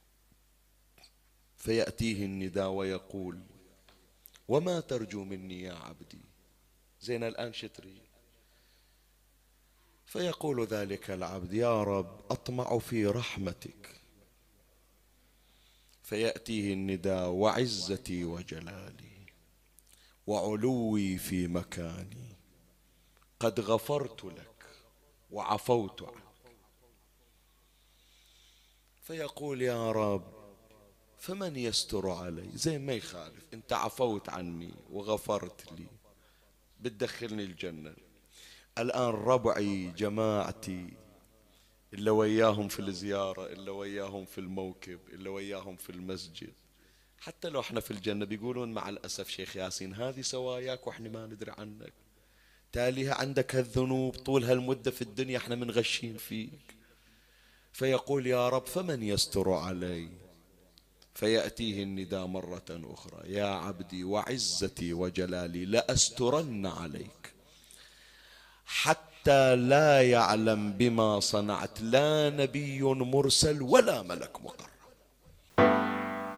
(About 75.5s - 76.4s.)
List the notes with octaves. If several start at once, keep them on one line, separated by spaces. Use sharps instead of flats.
G2 A3 B3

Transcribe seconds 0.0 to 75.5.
فيأتيه النداء ويقول وما ترجو مني يا عبدي. زين الآن شتري. فيقول ذلك العبد يا رب أطمع في رحمتك. فيأتيه النداء وعزتي وجلالي. وعلوي في مكاني. قد غفرت لك وعفوت عنك. فيقول يا رب فمن يستر علي؟ زي ما يخالف. انت عفوت عني وغفرت لي. بتدخلني الجنة. الآن ربعي جماعتي إلا وياهم في الزيارة إلا وياهم في الموكب إلا وياهم في المسجد. حتى لو إحنا في الجنة بيقولون مع الأسف شيخ ياسين هذه سواياك وإحنا ما ندري عنك. تاليها عندك هالذنوب طول هالمدة في الدنيا إحنا منغشين فيك. فيقول يا رب فمن يستر علي؟ فيأتيه النداء مرة أخرى. يا عبدي وعزتي وجلالي لأسترن عليك. حتى لا يعلم بما صنعت لا نبي مرسل ولا ملك مقرب.